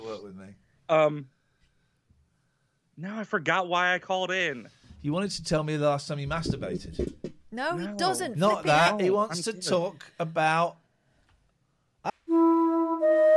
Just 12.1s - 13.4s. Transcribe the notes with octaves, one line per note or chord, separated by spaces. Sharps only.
E4
D#5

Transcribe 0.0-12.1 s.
worked with me. Um, now I forgot why I called in. You wanted to tell me the last time you masturbated. No, he doesn't. Not Flipping that. heck. He wants to talk about. I